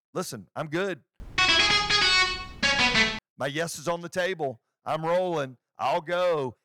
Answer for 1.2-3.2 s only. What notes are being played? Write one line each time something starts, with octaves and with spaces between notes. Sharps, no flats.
F#4
E4
G#4
G#4
G#4
F#4
C#4
B3
A3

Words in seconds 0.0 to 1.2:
listen, I'm good.